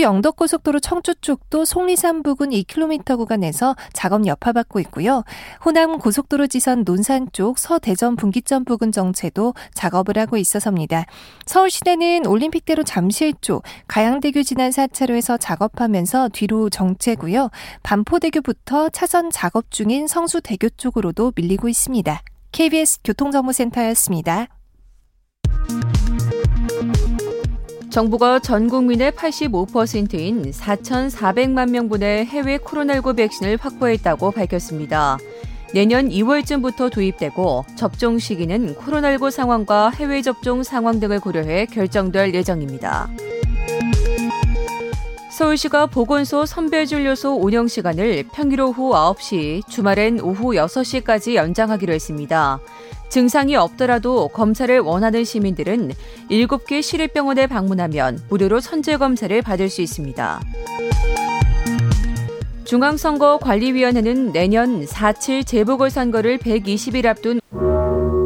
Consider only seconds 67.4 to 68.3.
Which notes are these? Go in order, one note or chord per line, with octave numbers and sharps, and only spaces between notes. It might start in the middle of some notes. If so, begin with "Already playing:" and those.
D#2 F#4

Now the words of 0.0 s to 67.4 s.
영덕고속도로 청주 쪽도 속리산 부근 2km 구간에서 작업 여파받고 있고요. 호남 고속도로 지선 논산 쪽 서대전 분기점 부근 정체도 작업을 하고 있어서입니다. 서울 시내는 올림픽대로 잠실 쪽 가양대교 지난 4차로에서 작업하면서 뒤로 정체고요. 반포대교부터 차선 작업 중인 성수대교 쪽으로도 밀리고 있습니다. KBS 교통정보센터였습니다. 정부가 전 국민의 85%인 4,400만 명분의 해외 코로나19 백신을 확보했다고 밝혔습니다. 내년 2월쯤부터 도입되고 접종 시기는 코로나19 상황과 해외 접종 상황 등을 고려해 결정될 예정입니다. 서울시가 보건소 선별진료소 운영 시간을 평일 오후 9시, 주말엔 오후 6시까지 연장하기로 했습니다. 증상이 없더라도 검사를 원하는 시민들은 7개 시립병원에 방문하면 무료로 선제 검사를 받을 수 있습니다. 중앙선거관리위원회는 내년 4.7 재보궐선거를 120일 앞둔